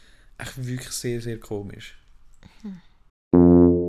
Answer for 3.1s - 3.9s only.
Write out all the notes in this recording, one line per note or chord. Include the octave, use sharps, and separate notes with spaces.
F2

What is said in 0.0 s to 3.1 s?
Echt wirklich sehr, sehr komisch.